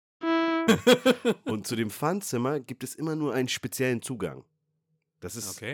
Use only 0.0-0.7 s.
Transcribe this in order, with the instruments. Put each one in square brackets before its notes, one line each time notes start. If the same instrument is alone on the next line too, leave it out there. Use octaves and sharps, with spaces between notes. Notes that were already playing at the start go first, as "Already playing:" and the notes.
[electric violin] E4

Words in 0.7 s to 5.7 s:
Und zu dem Funzimmer gibt es immer nur einen speziellen Zugang. Das ist, Okay.